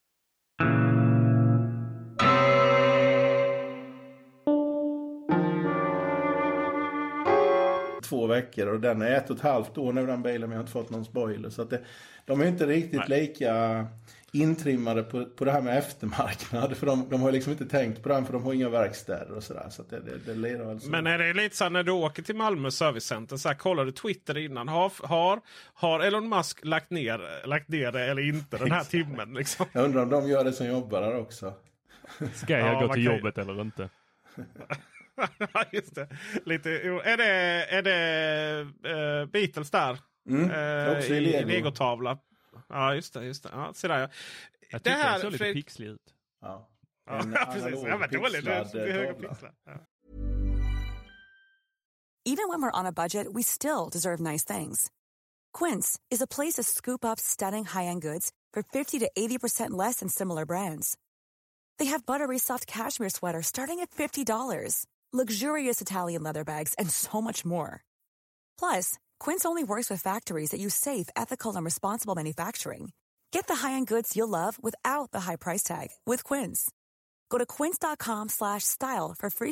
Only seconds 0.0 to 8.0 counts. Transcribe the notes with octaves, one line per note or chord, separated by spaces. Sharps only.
A#2 C#3 E3
C3 B3 C4 C#5 E6
D4
D#3 F3
F#2 D4
F#3 F4 G4 G#4 C#6